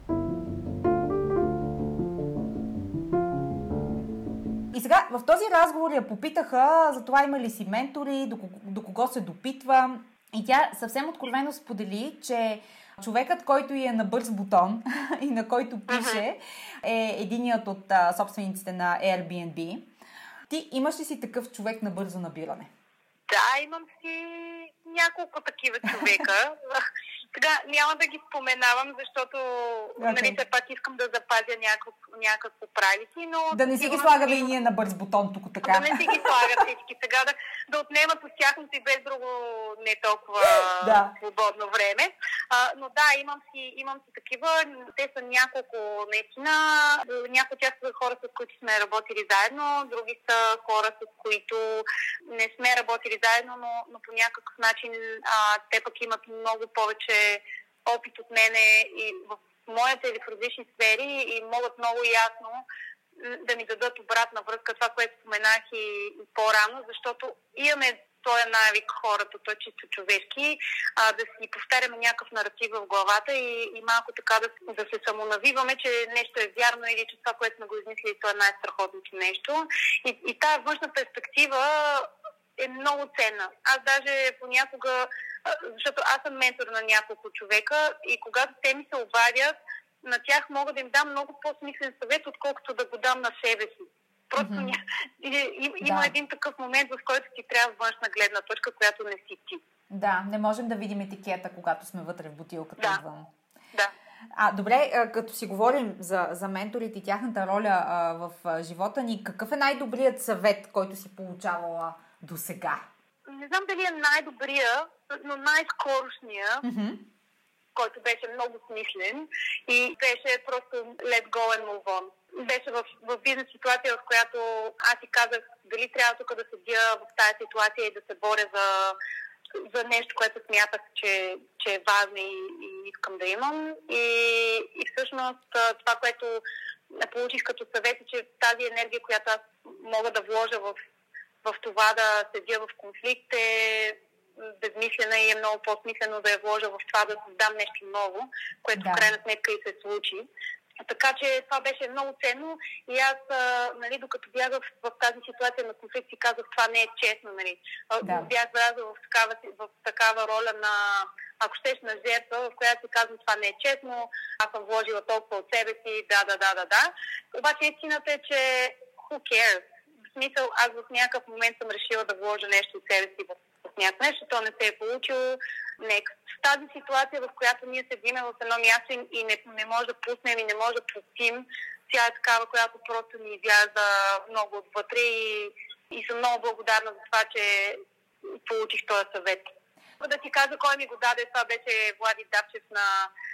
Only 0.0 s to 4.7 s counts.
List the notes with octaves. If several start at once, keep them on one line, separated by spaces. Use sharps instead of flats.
G1 E4
F3
G1
G1
D2 F4
D3
G4
D2
G4
F4
D2
D2
D2
F3
D3
A1
A1
G2
E3
F3 F4
C#3
E1
D2
A1
A2
A1
A1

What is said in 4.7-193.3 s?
И сега в този разговор я попитаха за това има ли си ментори, до, до кого се допитва. И тя съвсем откровено сподели, че човекът, който е на бърз бутон и на който пише, е единият от а, собствениците на Airbnb. Ти имаш ли си такъв човек на бързо набиране? Да, имам си няколко такива човека. Сега няма да ги споменавам, защото okay. нали, все пак искам да запазя някакво, някакво правици, но... Да не си ги слагаме и ние на бърз бутон тук така. Да не си ги слагат всички сега, да, да отнемат от тяхното и без друго не толкова да. свободно време. А, но да, имам си, имам си такива. Те са няколко наистина. Някои от тях са хора, с които сме работили заедно, други са хора, с които не сме работили заедно, но, но по някакъв начин а, те пък имат много повече опит от мене и в моята или в различни сфери и могат много ясно да ми дадат обратна връзка, това, което споменах и, и по-рано, защото имаме този навик хората, той е чисто човешки, а, да си повтаряме някакъв наратив в главата и, и малко така да, да се самонавиваме, че нещо е вярно или че това, което сме го измислили, то е най-страхотното нещо. И, и тази външна перспектива е много ценна. Аз даже понякога защото аз съм ментор на няколко човека и когато те ми се обадят, на тях мога да им дам много по-смислен съвет, отколкото да го дам на себе си. Просто mm-hmm. ня... има да. един такъв момент, в който ти трябва външна гледна точка, която не си ти. Да, не можем да видим етикета, когато сме вътре в бутилката да. отвън. Да. А, добре, като си говорим за, за менторите и тяхната роля а, в а, живота ни, какъв е най-добрият съвет, който си получавала до сега? Не знам дали е най-добрия, но най-скорошния, mm-hmm. Който беше много смислен и беше просто let go and move on. Беше в, в бизнес ситуация, в която аз си казах дали трябва тук да седя в тази ситуация и да се боря за, за нещо, което смятах, че, че е важно и, и искам да имам. И, и всъщност това, което получих като съвет е, че тази енергия, която аз мога да вложа в в това да седя в конфликт е безмислена и е много по-смислено да я вложа в това да създам нещо ново, което да. в крайна сметка и се случи. Така че това беше много ценно и аз, а, нали, докато бях в, в тази ситуация на конфликт, си казах, това не е честно. Нали. Да. Бях влязла в такава, в такава роля на, ако щеш, на жертва, в която си казвам, това не е честно, аз съм вложила толкова от себе си, да, да, да, да, да. Обаче истината е, че who cares? В смисъл, аз в някакъв момент съм решила да вложа нещо от себе си в някакво нещо, то не се е получило. Нека. В тази ситуация, в която ние седиме в едно място и не, не може да пуснем и не може да простим, тя е такава, която просто ни изляза много отвътре и, и съм много благодарна за това, че получих този съвет. Да ти кажа кой ми го даде, това беше Влади Дапчев на